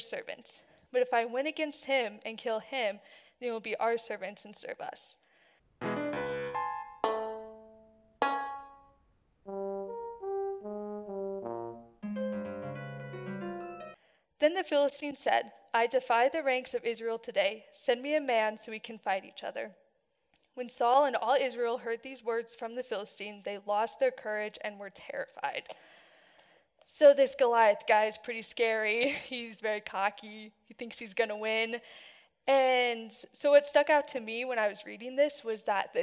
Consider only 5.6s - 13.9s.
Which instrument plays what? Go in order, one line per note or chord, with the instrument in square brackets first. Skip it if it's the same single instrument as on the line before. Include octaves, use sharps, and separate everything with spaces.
[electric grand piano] B2 E3 G#3
D4
C#2 B4
G#5 A5 C6
[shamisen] A3
C#4
[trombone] G3
A#4
G4
G#3
G3
A#2
[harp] G#3
C5
G2
G2
C#3
B4
B4
F#4
G3
F4
E6
D#5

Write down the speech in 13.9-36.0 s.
Then the Philistine said, I defy the ranks of Israel today. Send me a man so we can fight each other. When Saul and all Israel heard these words from the Philistine, they lost their courage and were terrified. So, this Goliath guy is pretty scary. He's very cocky. He thinks he's going to win. And so, what stuck out to me when I was reading this was that the